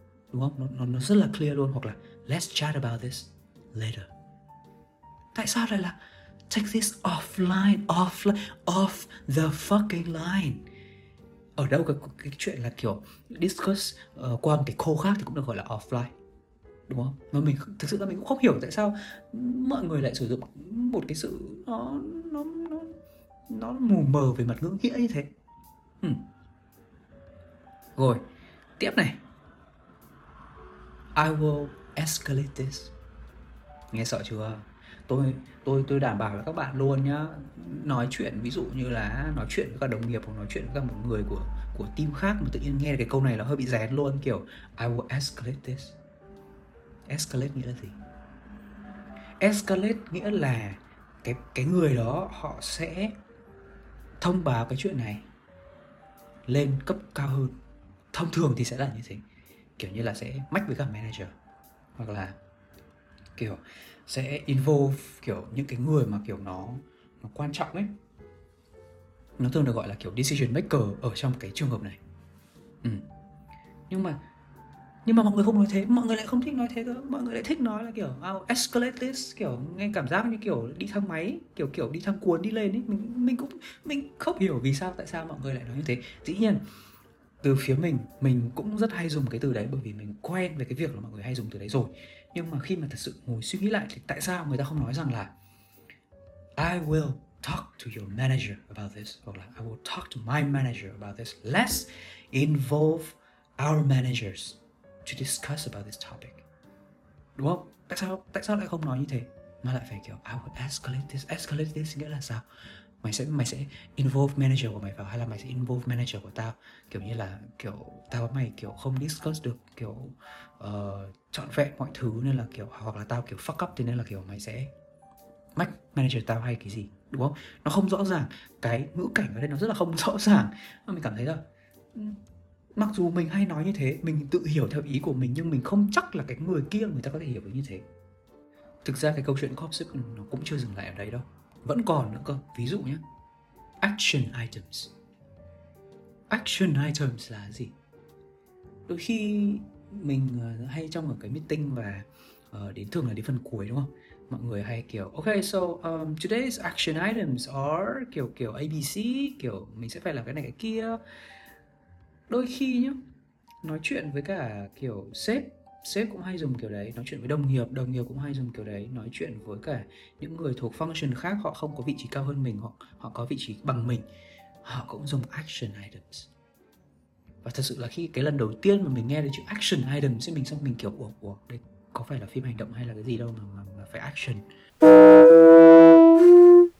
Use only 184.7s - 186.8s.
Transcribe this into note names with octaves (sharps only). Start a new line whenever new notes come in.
D#4 B4
E4
F4